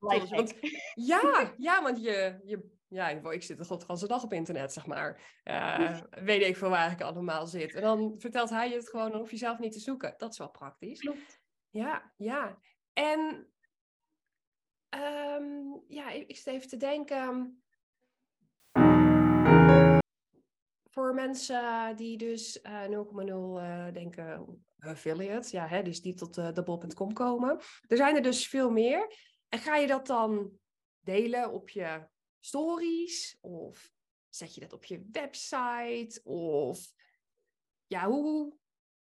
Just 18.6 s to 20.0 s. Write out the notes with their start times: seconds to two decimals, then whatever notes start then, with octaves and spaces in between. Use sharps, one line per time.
18.75 E2 B2 F#3 D#4
19.45 E2 C#3 E3 A#4
19.69 C#5